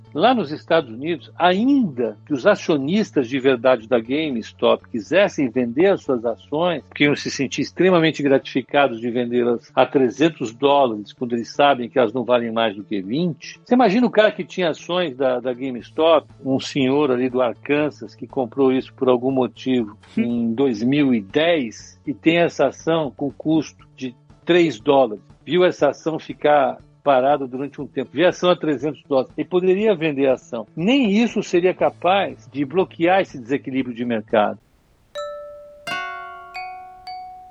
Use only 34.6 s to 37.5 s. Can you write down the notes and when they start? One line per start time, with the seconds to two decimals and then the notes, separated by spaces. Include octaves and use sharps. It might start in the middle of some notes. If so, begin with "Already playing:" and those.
35.15 D5 E6
35.87 F#4 F5 G6
36.55 F#5 D#7
37.07 F#5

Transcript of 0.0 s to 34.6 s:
Lá nos Estados Unidos, ainda que os acionistas de verdade da GameStop quisessem vender as suas ações, que iam se sentir extremamente gratificados de vendê-las a 300 dólares, quando eles sabem que elas não valem mais do que 20. Você imagina o cara que tinha ações da, da GameStop, um senhor ali do Arkansas que comprou isso por algum motivo em 2010 e tem essa ação com custo de 3 dólares. Viu essa ação ficar parada durante um tempo, viu a ação a 300 dólares, ele poderia vender a ação. Nem isso seria capaz de bloquear esse desequilíbrio de mercado.